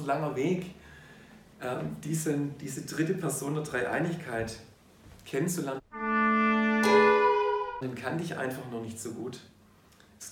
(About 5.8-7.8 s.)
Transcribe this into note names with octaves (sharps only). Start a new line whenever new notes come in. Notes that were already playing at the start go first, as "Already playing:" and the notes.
A3 D4
G#4 B4 G#5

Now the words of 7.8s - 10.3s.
Den kannte ich einfach noch nicht so gut. Es